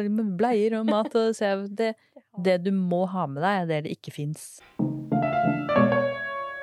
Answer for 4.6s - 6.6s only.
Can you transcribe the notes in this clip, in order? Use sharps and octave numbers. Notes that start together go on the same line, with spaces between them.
C#3 E3 A3 C4 D#4
C#3 E3 A3 D4 F5
E5
F5
C#3 E3 A3 D4
D5
B2 G#3 B3 C#5
C#5